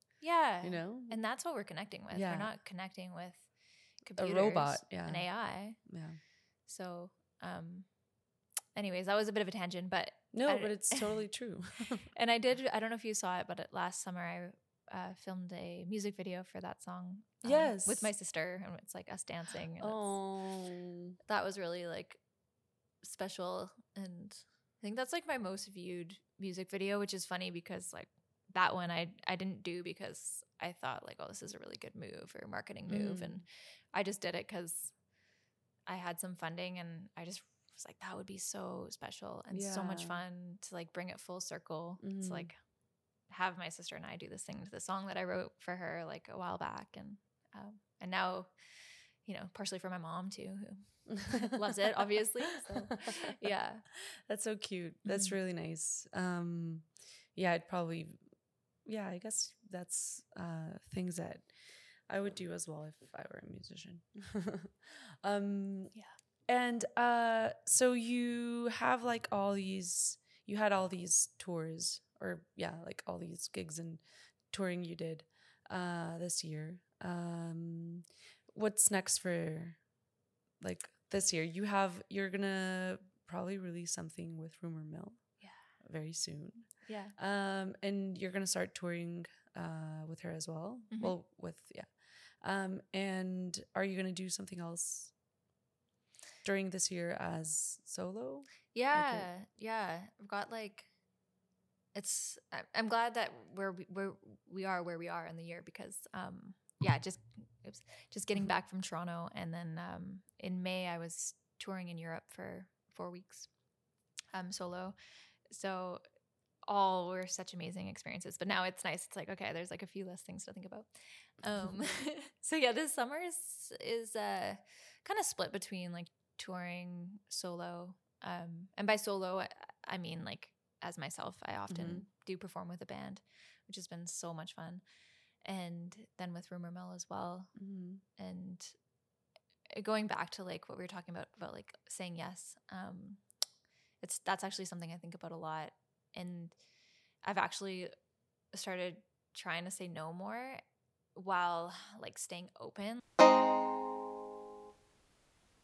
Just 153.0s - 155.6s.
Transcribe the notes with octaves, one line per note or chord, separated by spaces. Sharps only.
G#3 C4 D#4 D#5